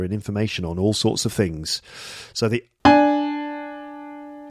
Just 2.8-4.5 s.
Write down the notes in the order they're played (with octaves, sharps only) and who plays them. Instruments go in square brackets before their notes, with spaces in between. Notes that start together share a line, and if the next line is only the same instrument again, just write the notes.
[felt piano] D4 G#5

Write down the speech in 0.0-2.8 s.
and information on all sorts of things. So the